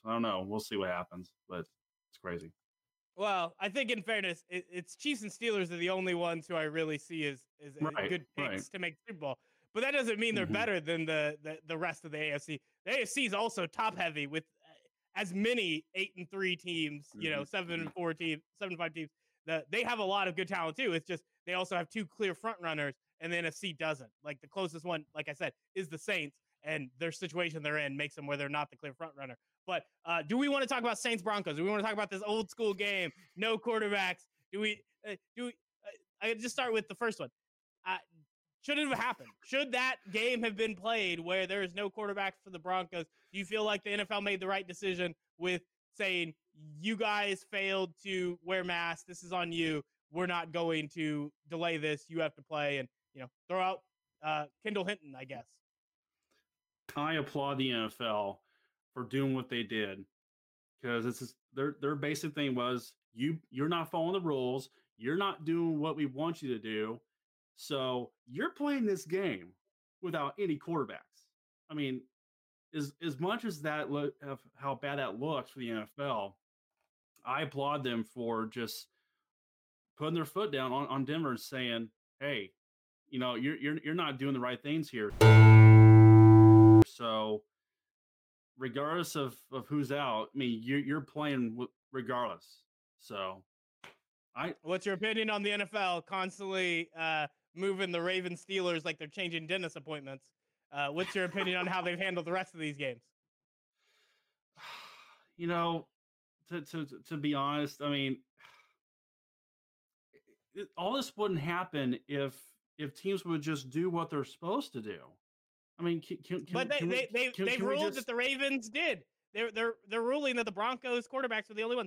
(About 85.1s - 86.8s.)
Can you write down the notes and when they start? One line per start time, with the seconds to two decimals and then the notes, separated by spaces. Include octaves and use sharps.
85.21 A2